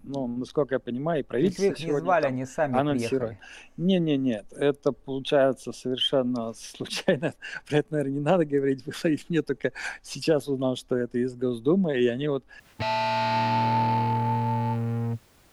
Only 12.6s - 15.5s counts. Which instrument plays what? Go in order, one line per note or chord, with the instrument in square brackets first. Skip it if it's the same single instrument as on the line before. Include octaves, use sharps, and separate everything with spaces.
[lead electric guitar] A#2 E5 [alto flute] A5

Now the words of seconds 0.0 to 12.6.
Но, насколько я понимаю, и правительство Ведь их не звали, они сами анонсируют. Не, не, нет, это получается совершенно случайно. Про это, наверное, не надо говорить. Мне только сейчас узнал, что это из Госдумы, и они вот